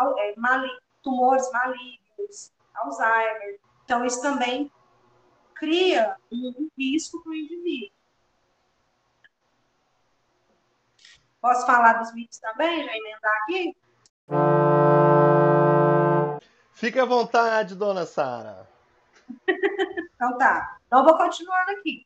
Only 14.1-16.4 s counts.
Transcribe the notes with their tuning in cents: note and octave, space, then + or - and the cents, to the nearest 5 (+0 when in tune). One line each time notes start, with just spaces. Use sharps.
D3 +0 F3 -15